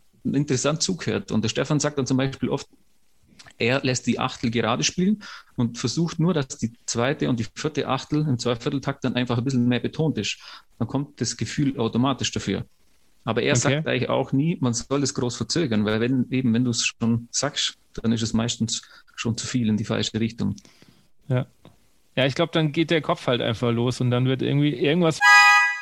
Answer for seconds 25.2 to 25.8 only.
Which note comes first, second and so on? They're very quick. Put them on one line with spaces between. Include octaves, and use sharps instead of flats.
G#5 B5 D#6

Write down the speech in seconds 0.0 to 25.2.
interessant zugehört. Und der Stefan sagt dann zum Beispiel oft, er lässt die Achtel gerade spielen und versucht nur, dass die zweite und die vierte Achtel im Zweivierteltakt dann einfach ein bisschen mehr betont ist. Dann kommt das Gefühl automatisch dafür. Aber er okay. sagt eigentlich auch nie, man soll es groß verzögern, weil wenn eben, wenn du es schon sagst, dann ist es meistens schon zu viel in die falsche Richtung. Ja. Ja, ich glaube, dann geht der Kopf halt einfach los und dann wird irgendwie irgendwas